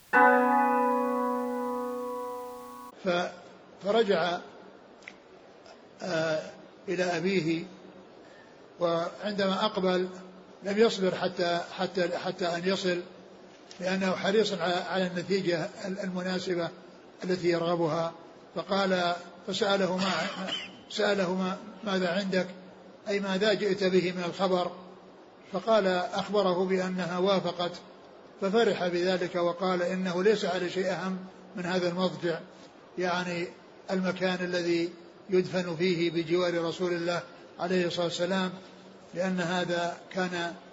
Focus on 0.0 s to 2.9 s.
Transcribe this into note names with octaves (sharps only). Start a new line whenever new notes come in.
B3 C#4 B4 A5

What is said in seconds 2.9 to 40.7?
فرجع آه، إلى أبيه وعندما أقبل لم يصبر حتى حتى حتى أن يصل لأنه حريص على النتيجة المناسبة التي يرغبها. فقال فسأله ما سأله ما ماذا عندك؟ أي ماذا جئت به من الخبر؟ فقال أخبره بأنها وافقت ففرح بذلك وقال إنه ليس على شيء أهم من هذا المضجع يعني المكان الذي يدفن فيه بجوار رسول الله عليه الصلاة والسلام لأن هذا كان